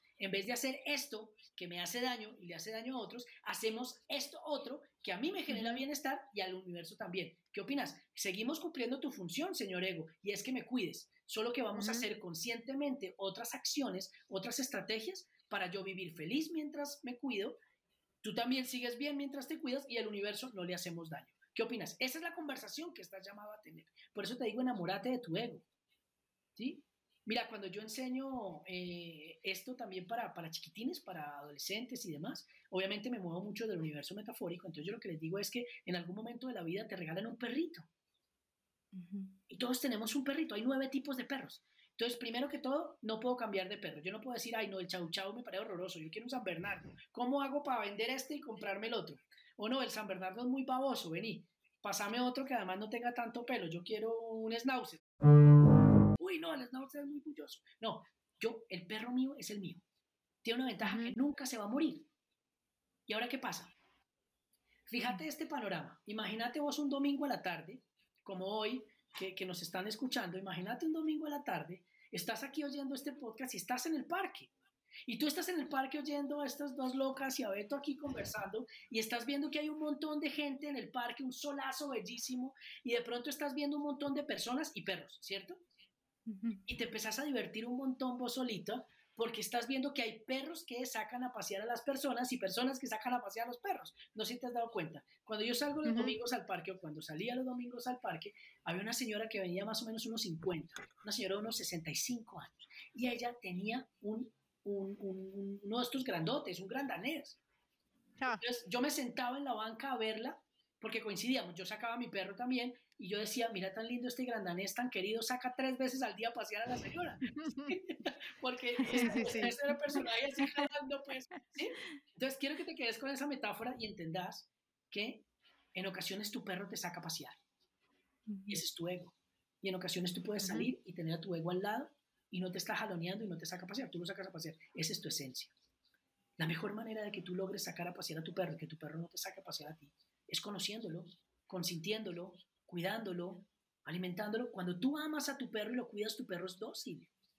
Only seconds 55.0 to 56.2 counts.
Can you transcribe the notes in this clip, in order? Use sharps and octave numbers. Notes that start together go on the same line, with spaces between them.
D3
G#1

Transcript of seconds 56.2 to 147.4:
Uy, no, el schnauzer es muy bulloso. No, yo, el perro mío es el mío. Tiene una ventaja que nunca se va a morir. ¿Y ahora qué pasa? Fíjate este panorama. Imagínate vos un domingo a la tarde, como hoy, que, que, nos están escuchando. Imagínate un domingo a la tarde, estás aquí oyendo este podcast y estás en el parque. Y tú estás en el parque oyendo a estas dos locas y a Beto aquí conversando y estás viendo que hay un montón de gente en el parque, un solazo bellísimo, y de pronto estás viendo un montón de personas y perros, ¿cierto? y te empezás a divertir un montón vos solito porque estás viendo que hay perros que sacan a pasear a las personas y personas que sacan a pasear a los perros. No sé si te has dado cuenta. Cuando yo salgo los domingos al parque o cuando salía los domingos al parque, había una señora que venía más o menos unos 50, una señora de unos 65 años, y ella tenía un, un, un, uno de estos grandotes, un gran danés. Ah. Entonces yo me sentaba en la banca a verla porque coincidíamos, yo sacaba a mi perro también y yo decía, mira tan lindo este grandanés, tan querido, saca tres veces al día a pasear a la señora. porque sí, era el personaje así jalando, pues. Entonces quiero que te quedes con esa metáfora y entendas que en ocasiones tu perro te saca a pasear. Y ese es tu ego. Y en ocasiones tú puedes salir y tener a tu ego al lado y no te está jaloneando y no te saca a pasear, tú lo sacas a pasear. Esa es tu esencia. La mejor manera de que tú logres sacar a pasear a tu perro y que tu perro no te saque a pasear a ti es conociéndolo, consintiéndolo, cuidándolo, alimentándolo. Cuando tú amas a tu perro y lo cuidas, tu perro es dócil.